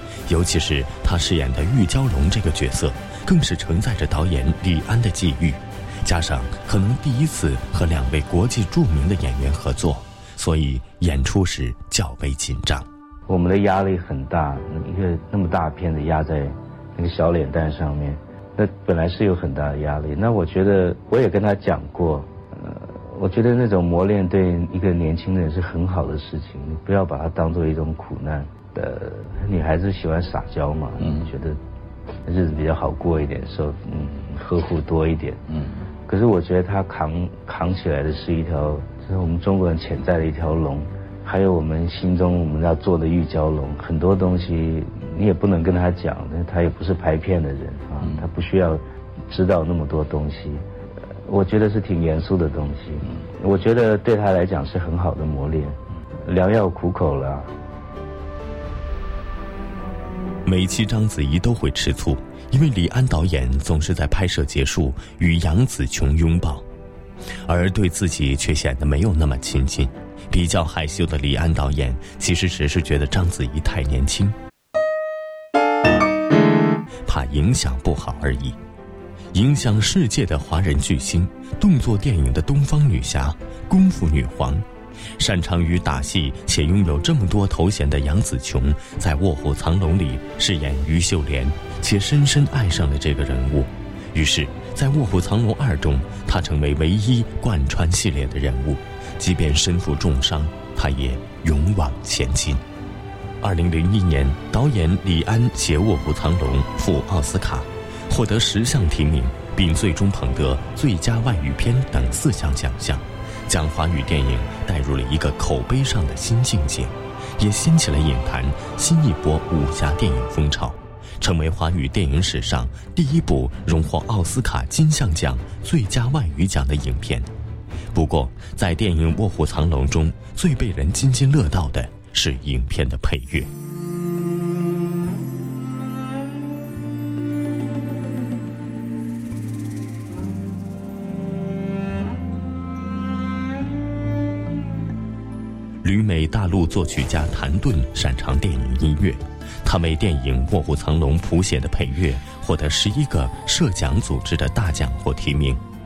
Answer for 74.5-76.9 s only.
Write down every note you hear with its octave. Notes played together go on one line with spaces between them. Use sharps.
D#5
D4 A4 F5 G#5
D#1 A#2 D#4 A6 E7
D#4 D6 C#7
D3 E3 G#3 A3